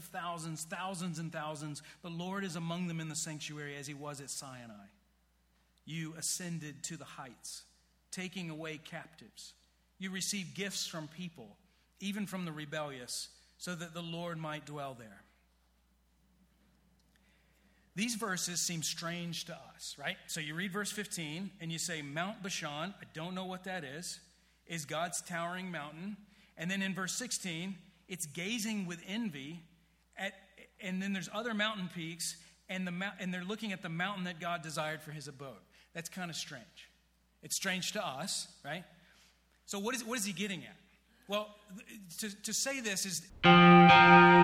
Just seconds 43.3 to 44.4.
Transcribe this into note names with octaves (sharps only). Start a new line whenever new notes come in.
F3 G5
F3 A#5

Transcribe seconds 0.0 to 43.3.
of thousands, thousands and thousands. The Lord is among them in the sanctuary as he was at Sinai. You ascended to the heights. taking away captives. You received gifts from people, even from the rebellious, so that the Lord might dwell there. These verses seem strange to us, right? So you read verse 15 and you say, Mount Bashan, I don't know what that is, is God's towering mountain. And then in verse 16, it's gazing with envy at, and then there's other mountain peaks, and, the, and they're looking at the mountain that God desired for his abode. That's kind of strange. It's strange to us, right? So, what is, what is he getting at? Well, to, to say this is,